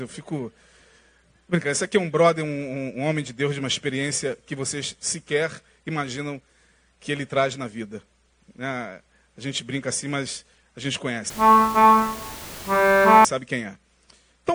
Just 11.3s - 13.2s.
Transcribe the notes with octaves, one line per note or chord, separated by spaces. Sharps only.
A3
A3
G3
A3